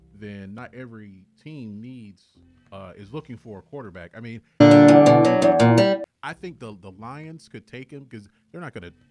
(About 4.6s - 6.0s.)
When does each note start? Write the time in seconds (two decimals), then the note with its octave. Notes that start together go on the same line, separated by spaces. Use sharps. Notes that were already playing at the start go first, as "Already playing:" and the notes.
Already playing: A#2 D3 D4
4.71 G3
4.88 E2
5.06 B2
5.25 F#3
5.42 E2
5.60 A#2
5.78 G3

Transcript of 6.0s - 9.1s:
i think the the lions could take him because they're not gonna